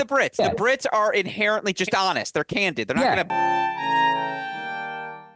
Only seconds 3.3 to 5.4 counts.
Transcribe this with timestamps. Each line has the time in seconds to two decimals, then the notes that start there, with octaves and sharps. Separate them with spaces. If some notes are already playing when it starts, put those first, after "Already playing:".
Already playing: C#3 F3 G#3 G5 A5
3.76 C#3 E3 A3 C#4 G#5 A#5
4.13 G5 A5
4.51 D#3 G3 A#3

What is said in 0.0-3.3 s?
the Brits. Yeah. The Brits are inherently just honest. They're candid. They're not yeah. going